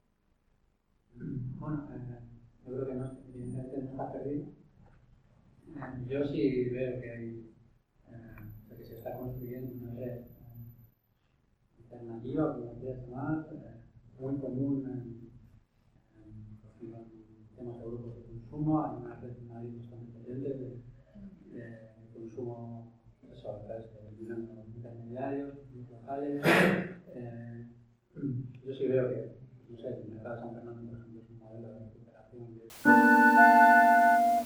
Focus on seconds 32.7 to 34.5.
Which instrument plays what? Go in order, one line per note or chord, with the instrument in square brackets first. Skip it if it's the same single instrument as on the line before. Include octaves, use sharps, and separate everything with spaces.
[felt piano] A#3 B3 D4 [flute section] A5 F#6
[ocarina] F5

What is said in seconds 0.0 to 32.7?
Bueno, eh, yo creo que no, evidentemente no está perdido. Eh, yo sí veo que hay, eh, que se está construyendo una red eh, alternativa, como quieras llamar, eh, muy común en, temas de grupos de consumo, hay una red, red bastante potente de, de, consumo a través de intermediarios, locales. Yo sí veo que, no sé, el mercado de San Fernando, por ejemplo, es un modelo de recuperación de